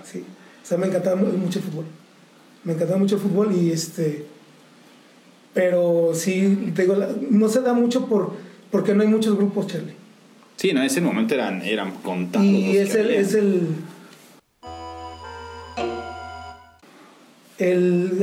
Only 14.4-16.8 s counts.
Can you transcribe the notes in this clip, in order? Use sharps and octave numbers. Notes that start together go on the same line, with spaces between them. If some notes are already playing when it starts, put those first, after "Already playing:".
E2 B3 E4 B5
A#4 C5 A5
A#3 D4 F4 F5 F#5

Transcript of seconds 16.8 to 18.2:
el.